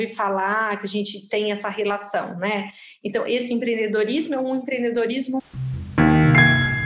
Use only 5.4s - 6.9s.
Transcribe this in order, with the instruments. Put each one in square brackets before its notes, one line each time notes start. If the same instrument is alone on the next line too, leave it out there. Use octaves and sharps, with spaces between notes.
[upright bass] C3
E2 G2
[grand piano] D#2 [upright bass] B3
[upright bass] G2 C3
[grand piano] G#6 C7
[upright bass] C#2 A2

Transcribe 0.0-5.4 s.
falar, que a gente tem essa relação, né? Então, esse empreendedorismo é um empreendedorismo